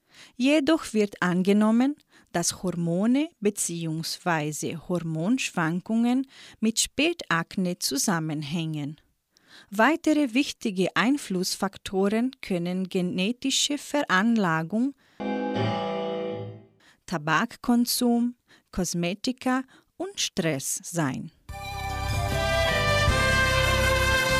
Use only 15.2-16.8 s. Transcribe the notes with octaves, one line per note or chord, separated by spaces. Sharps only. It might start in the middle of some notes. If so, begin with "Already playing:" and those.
Already playing: E3 G#3 C4 D#4 F#4
A1 A2 E3 G3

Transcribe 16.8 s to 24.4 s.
Tabakkonsum, Kosmetika und Stress sein.